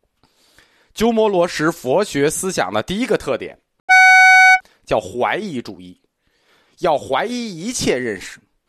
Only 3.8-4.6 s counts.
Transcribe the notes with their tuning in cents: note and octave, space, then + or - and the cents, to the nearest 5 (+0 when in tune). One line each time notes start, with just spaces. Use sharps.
F#5 +20